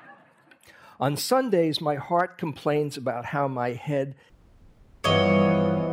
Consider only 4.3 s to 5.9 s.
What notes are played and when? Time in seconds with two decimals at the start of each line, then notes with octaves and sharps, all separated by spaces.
5.04 G2 E3 F3 B3 C#5 D#5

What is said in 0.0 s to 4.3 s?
On Sundays, my heart complains about how my head